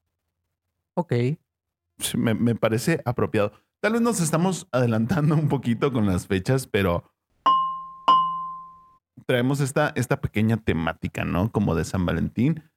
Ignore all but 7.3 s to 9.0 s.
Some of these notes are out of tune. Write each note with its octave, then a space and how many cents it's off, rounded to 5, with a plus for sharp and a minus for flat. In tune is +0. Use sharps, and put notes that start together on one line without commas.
C6 +15
C6 -5